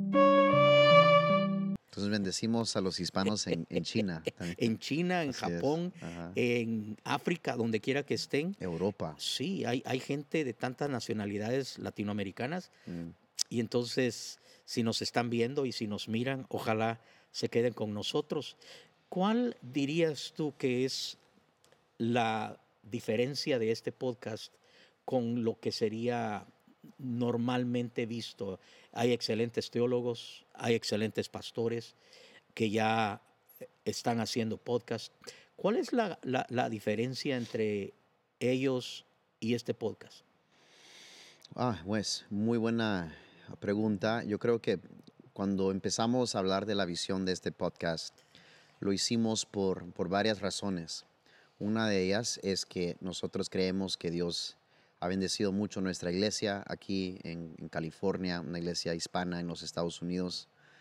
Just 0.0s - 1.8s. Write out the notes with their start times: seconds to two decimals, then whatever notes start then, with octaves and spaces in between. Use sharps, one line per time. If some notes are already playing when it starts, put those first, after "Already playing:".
Already playing: E3 G3
0.14 D4 C#5
0.53 C#3 D5
0.91 E3
1.29 G3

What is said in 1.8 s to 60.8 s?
Entonces bendecimos a los hispanos en, China. en China, en Japón, en África, donde quiera que estén. Europa. Sí, hay, hay gente de tantas nacionalidades latinoamericanas. Mm. Y entonces, si nos están viendo y si nos miran, ojalá se queden con nosotros. ¿Cuál dirías tú que es la diferencia de este podcast con lo que sería normalmente visto. Hay excelentes teólogos, hay excelentes pastores que ya están haciendo podcast. ¿Cuál es la, diferencia entre ellos y este podcast? Ah, pues, muy buena pregunta. Yo creo que cuando empezamos a hablar de la visión de este podcast, lo hicimos por, por varias razones. Una de ellas es que nosotros creemos que Dios ha bendecido mucho nuestra iglesia aquí en, California, una iglesia hispana en los Estados Unidos,